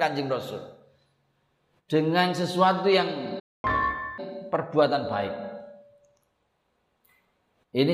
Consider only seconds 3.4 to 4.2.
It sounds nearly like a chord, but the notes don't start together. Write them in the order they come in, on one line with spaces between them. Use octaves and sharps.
C6 A6 C#6